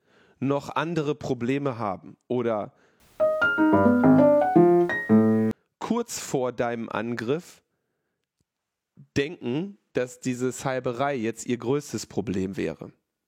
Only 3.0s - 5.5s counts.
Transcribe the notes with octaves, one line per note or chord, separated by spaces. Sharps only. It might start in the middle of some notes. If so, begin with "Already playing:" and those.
D#5
F6
D#4
G2
B3
G#1
D4
F#5
F3
A#6
A2